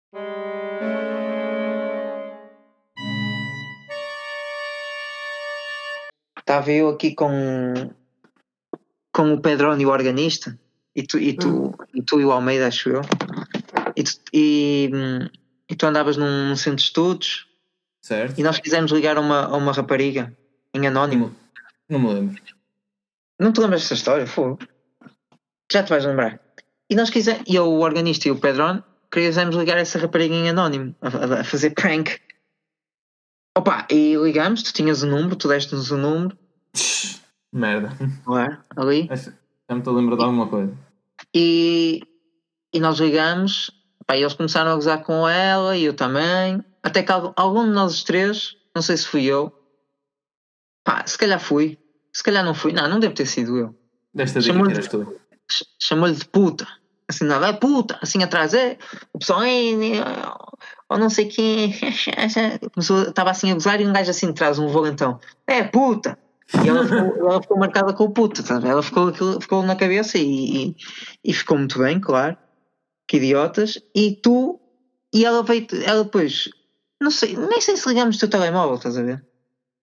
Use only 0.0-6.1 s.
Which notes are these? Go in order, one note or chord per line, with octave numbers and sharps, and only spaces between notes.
G3 G#3
A3 C#4
A#2 C#3 G#3 B5
D5 A#5 C#6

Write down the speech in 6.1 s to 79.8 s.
estava eu aqui com com o Pedrone, o organista, e tu e, tu, hum. e, tu e o Almeida, acho eu, e tu, e, e tu andavas num centro de estudos certo. e nós quisemos ligar a uma, a uma rapariga em anónimo. Não, não me lembro. Não te lembras dessa história? Fogo. Já te vais lembrar. E nós quisemos, e eu, o organista e o Pedrone, quisemos ligar essa rapariga em anónimo, a, a fazer prank. Opa, e ligamos, tu tinhas o número, tu deste-nos o número. Merda. Claro, ali. Já me estou a lembrar de alguma coisa. E, e nós ligamos, pá, e eles começaram a gozar com ela e eu também. Até que algum, algum de nós três, não sei se fui eu, pá, se calhar fui, se calhar não fui, não, não deve ter sido eu. Desta que eras tu. Chamou-lhe de puta. Assim, nada, é puta, assim atrás, é. O pessoal, é, ou não sei quem, estava assim a gozar e um gajo assim traz um volantão, é puta. E ela ficou, ela ficou marcada com o puta, sabe? ela ficou, ficou na cabeça e, e, e, ficou muito bem, claro. Que idiotas. E tu, e ela veio, ela depois, não sei, nem sei se ligamos o teu telemóvel, estás a ver?